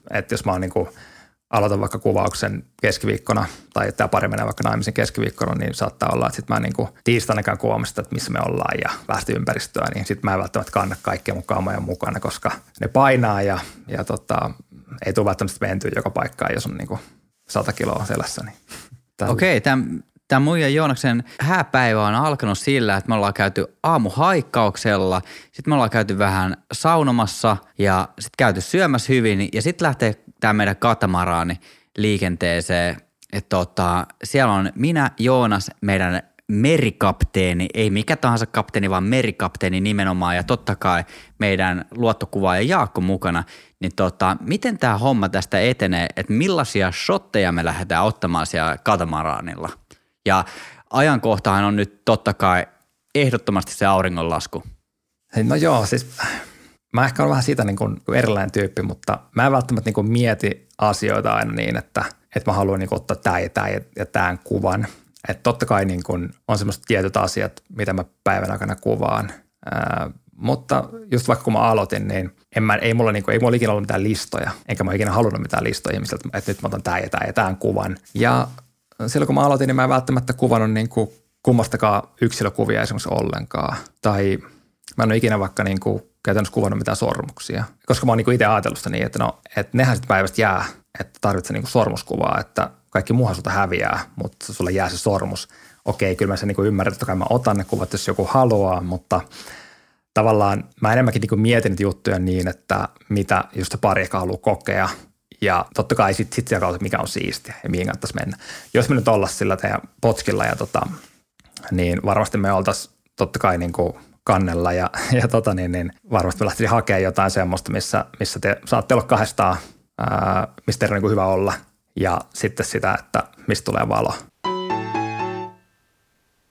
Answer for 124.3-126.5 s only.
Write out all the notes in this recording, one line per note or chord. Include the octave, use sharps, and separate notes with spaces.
F#3 B5
A2 A5
A2 G#5
F#3 A5